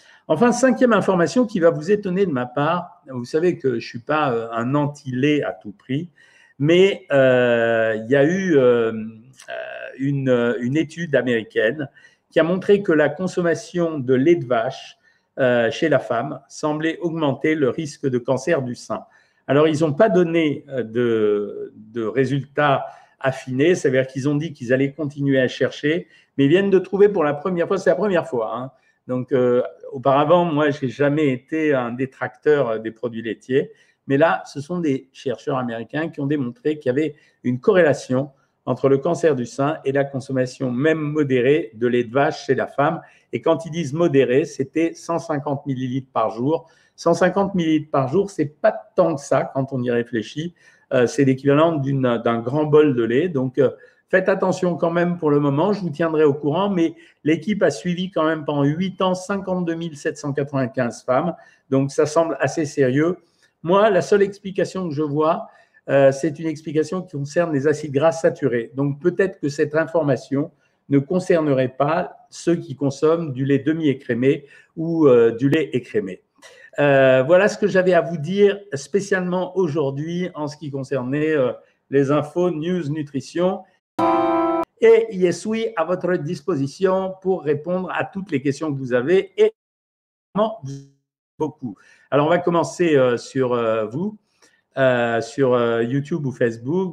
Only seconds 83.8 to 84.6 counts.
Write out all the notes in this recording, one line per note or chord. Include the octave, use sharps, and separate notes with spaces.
F3 E4 F#5 G5